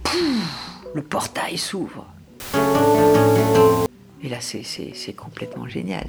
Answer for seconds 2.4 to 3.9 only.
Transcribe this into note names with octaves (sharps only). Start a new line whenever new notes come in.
C#3 F#3 A3 C#4
A2 D4
F3 A3
A2 C#4
F#3 A3
F2 C4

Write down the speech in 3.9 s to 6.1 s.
Et là, c'est complètement génial.